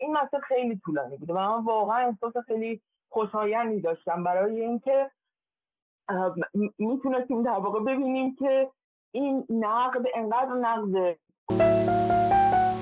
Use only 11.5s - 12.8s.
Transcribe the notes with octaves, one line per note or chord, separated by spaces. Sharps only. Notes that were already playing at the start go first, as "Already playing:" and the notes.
Already playing: A2 F#3
E5
F5
F5
G5
F#5